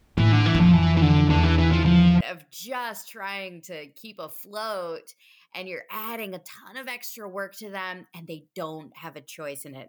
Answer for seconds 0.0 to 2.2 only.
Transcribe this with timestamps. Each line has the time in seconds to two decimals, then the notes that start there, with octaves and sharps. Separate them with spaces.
0.18 A2 E3
0.32 D3
0.46 E3
0.55 F2
0.60 F3
0.74 E3
0.97 E3
1.02 D3
1.30 E2 D3
1.43 E3
1.58 E3
1.71 F3
1.85 F3